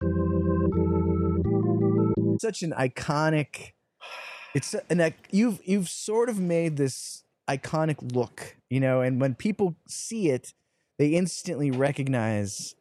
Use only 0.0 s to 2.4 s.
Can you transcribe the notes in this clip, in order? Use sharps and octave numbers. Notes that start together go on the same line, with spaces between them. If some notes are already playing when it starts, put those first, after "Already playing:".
F2 E3 G3 C5
F2 E3 G3 A4
A2 E3 G3 G4
F4
G4
A4
A2 E3 G3